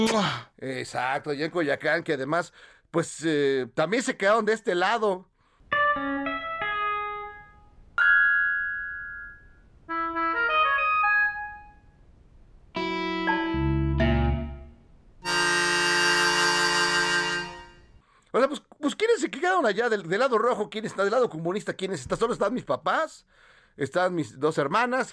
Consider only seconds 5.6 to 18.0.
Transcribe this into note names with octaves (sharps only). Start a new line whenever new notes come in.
D5
C#4
E5
G#4
F6 F#6 G#6
E4
E4
A#4
D#5
C#5
D#6
G#5
F#3 E4
D5 A5
C#2
A#2 E5
D3 F3 A#5